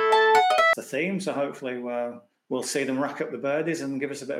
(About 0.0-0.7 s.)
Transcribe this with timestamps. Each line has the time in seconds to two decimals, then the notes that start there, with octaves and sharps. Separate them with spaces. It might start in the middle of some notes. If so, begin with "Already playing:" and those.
Already playing: A3 E4 A4
0.12 A5
0.35 F#5
0.50 D#5
0.58 E5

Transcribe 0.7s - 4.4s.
the theme. So hopefully we'll, we'll see them rack up the birdies and give us a bit